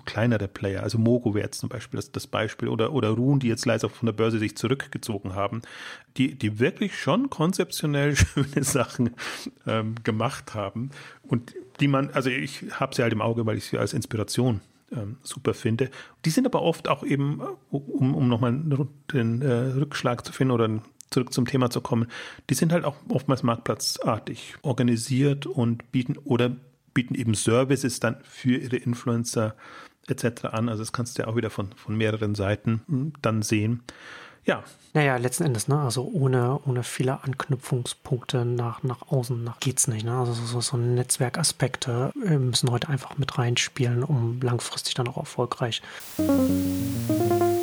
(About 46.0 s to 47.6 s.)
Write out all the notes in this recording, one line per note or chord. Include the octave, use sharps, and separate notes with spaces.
F#2 D#4
C#4
F#2
C4
F#2 C#4
F#2
A#2
A#2
G#2 D#4
F4
G#2
F4
F4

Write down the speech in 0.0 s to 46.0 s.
kleinere Player. Also Mogo wäre jetzt zum Beispiel das, das Beispiel oder, oder Rune, die jetzt leider von der Börse sich zurückgezogen haben, die, die wirklich schon konzeptionell schöne Sachen ähm, gemacht haben und die man, also ich habe sie halt im Auge, weil ich sie als Inspiration ähm, super finde. Die sind aber oft auch eben, um, um nochmal den äh, Rückschlag zu finden oder zurück zum Thema zu kommen, die sind halt auch oftmals marktplatzartig organisiert und bieten oder bieten eben Services dann für ihre Influencer etc. an. Also das kannst du ja auch wieder von, von mehreren Seiten hm, dann sehen. Ja. Naja, letzten Endes, ne? Also ohne, ohne viele Anknüpfungspunkte nach, nach außen nach geht's nicht. Ne? Also so, so Netzwerkaspekte äh, müssen heute einfach mit reinspielen, um langfristig dann auch erfolgreich